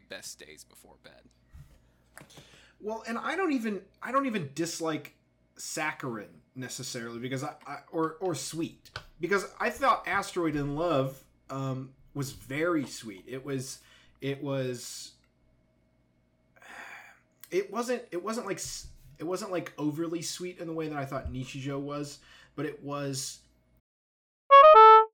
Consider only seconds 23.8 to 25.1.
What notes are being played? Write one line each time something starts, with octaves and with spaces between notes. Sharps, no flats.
C#5
D#5
A4